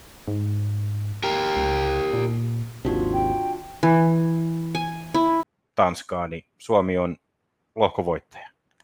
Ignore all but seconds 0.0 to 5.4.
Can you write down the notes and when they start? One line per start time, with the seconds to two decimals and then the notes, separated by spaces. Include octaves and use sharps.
0.28 G#2
1.24 G4 A#4
1.56 C#2
2.13 A#2
2.85 G#1 D#2 C3 D4 F4 F#4
3.13 G5
3.83 E3
4.75 G#5
5.14 E4